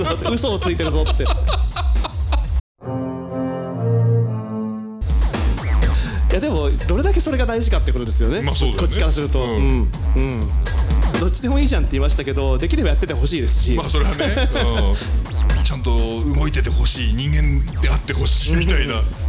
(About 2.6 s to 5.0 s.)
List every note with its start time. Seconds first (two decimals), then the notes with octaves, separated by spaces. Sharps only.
2.81 F2 C3
3.28 C3 C4
3.76 A#2 A#3
4.25 A2 A3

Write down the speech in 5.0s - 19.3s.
いやでもどれだけそれが大事かってことですよね,、まあそうだよね。こっちからすると。うん。うん、うん。どっちでもいいじゃんって言いましたけどできればやっててほしいですし、まあそれはね、うん、ちゃんと動いててほしい人間であってほしいみたいな。